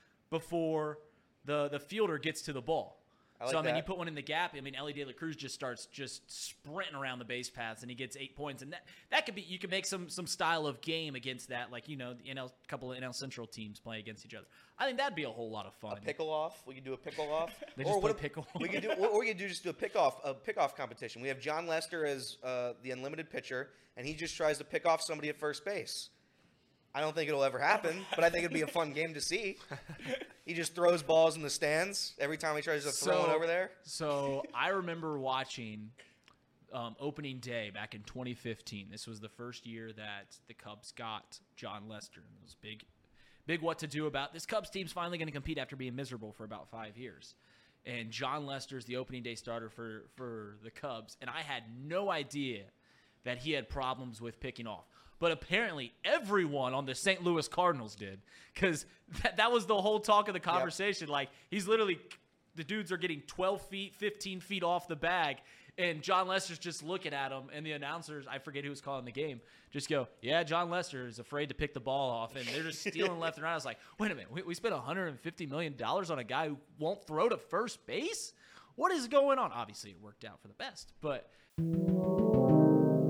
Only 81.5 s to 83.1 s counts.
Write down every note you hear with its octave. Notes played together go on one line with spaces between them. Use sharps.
E3
F#3
F#3
G3
A3
C3 C4
D#3 D#4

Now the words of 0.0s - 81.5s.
before the, the fielder gets to the ball. I like so I mean, you put one in the gap. I mean, Elly De La Cruz just starts just sprinting around the base paths, and he gets eight points. And that that could be you could make some some style of game against that, like you know, the NL couple of NL Central teams play against each other. I think that'd be a whole lot of fun. pickle off. We could do a pickle off. They just play what pickle. We could do, or we could do just do a pick off, a pick off competition. We have Jon Lester as uh, the unlimited pitcher, and he just tries to pick off somebody at first base. I don't think it'll ever happen, but I think it'd be a fun game to see. He just throws balls in the stands every time he tries to throw one over there. So I remember watching um, opening day back in 2015. This was the first year that the Cubs got Jon Lester. It was big, big what to do about this Cubs team's finally going to compete after being miserable for about five years. And Jon Lester's the opening day starter for for the Cubs, and I had no idea that he had problems with picking off. But apparently, everyone on the St. Louis Cardinals did, because that, that was the whole talk of the conversation. Like he's literally, the dudes are getting 12 feet, 15 feet off the bag, and Jon Lester's just looking at him, and the announcers, I forget who was calling the game, just go, "Yeah, Jon Lester is afraid to pick the ball off," and they're just stealing left and right. I was like, "Wait a minute, we, we spent 150 million dollars on a guy who won't throw to first base? What is going on?" Obviously, it worked out for the best, but